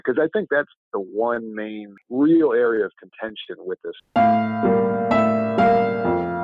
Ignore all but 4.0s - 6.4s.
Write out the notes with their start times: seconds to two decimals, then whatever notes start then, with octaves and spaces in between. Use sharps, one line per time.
4.16 A2 F5
4.63 G3 A#3
5.10 A2 E5
5.58 G3 A#3 F5
6.04 F2